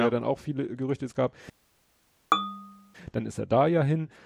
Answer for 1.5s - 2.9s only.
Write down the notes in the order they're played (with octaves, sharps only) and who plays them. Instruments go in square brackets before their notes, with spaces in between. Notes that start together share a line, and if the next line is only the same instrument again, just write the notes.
[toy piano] D#6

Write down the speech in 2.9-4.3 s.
dann ist er da ja hin.